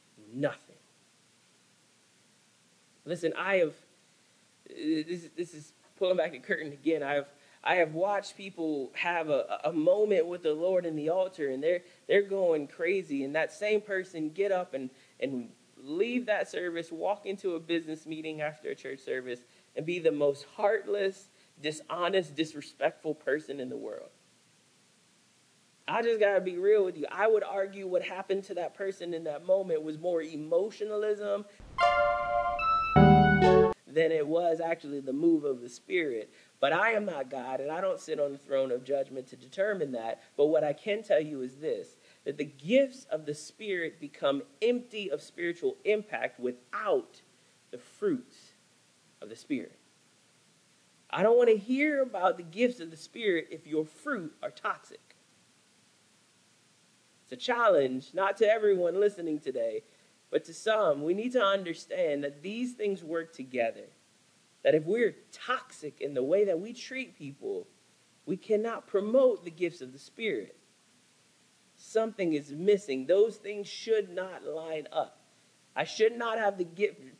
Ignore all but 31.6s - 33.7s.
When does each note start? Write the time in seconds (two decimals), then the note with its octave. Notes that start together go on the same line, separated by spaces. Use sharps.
31.78 D5 F5 C6
32.59 E6
32.96 D#2 G3 G#3 F#5
33.42 F#4 A4 C#5